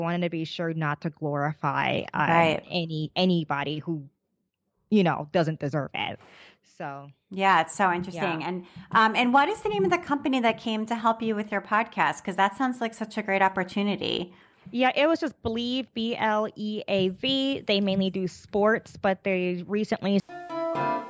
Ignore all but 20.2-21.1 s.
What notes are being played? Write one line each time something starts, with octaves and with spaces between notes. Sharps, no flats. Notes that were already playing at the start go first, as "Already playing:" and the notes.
F4
E4
G3 A3 A#3 C4 D4 F4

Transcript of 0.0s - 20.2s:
wanted to be sure not to glorify um, right. any anybody who, you know, doesn't deserve it. So yeah, it's so interesting. Yeah. And um, and what is the name of the company that came to help you with your podcast? Because that sounds like such a great opportunity. Yeah, it was just Bleav, B L E A V. They mainly do sports, but they recently